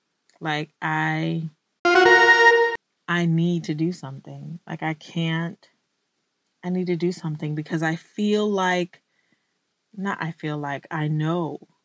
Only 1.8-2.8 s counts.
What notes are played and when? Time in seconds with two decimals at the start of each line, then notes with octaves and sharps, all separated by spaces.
1.85 F4
1.95 F#4
2.06 A#4